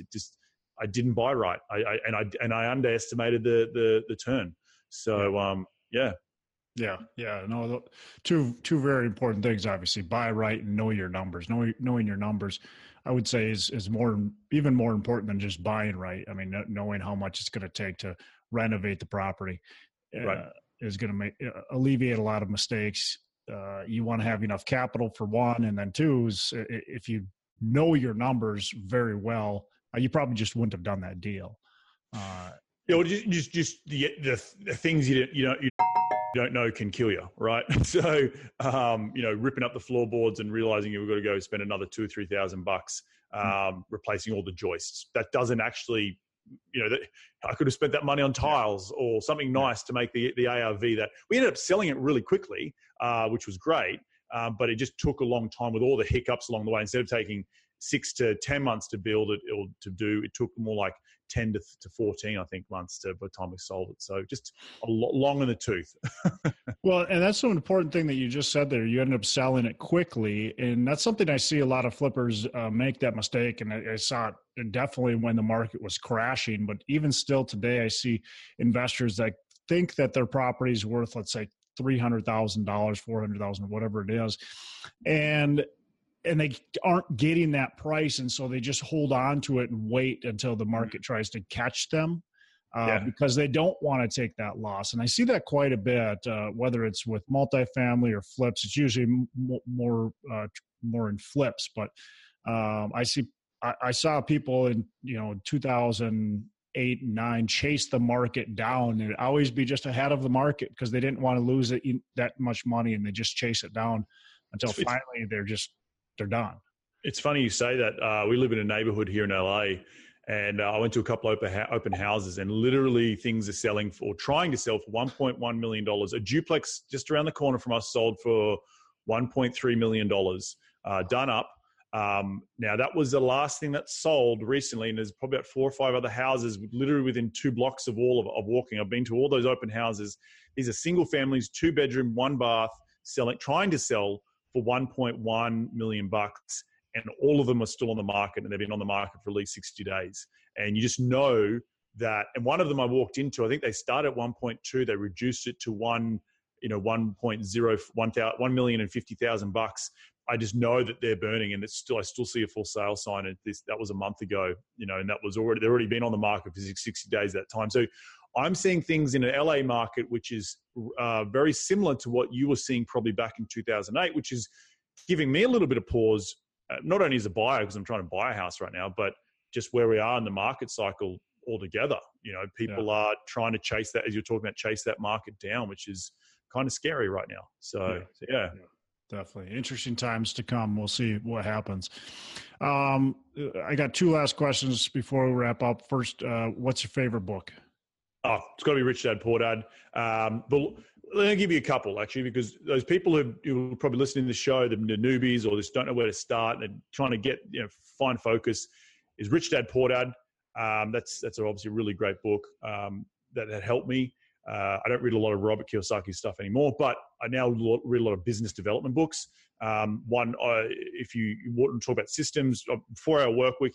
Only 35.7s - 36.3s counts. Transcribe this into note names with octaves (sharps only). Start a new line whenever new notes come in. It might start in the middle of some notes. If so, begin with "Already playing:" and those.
F#5 A#5
F#5 A#5
D#5 F#5